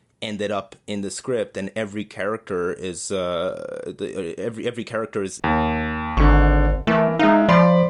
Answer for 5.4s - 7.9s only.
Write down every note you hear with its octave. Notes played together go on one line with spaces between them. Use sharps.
D#2
G#1 D3 C#6
E3 A3 A#4
G#3 D#4 E5 F5
F3 D5 B5 C6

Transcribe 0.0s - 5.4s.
ended up in the script, and every character is uh, the, every every character is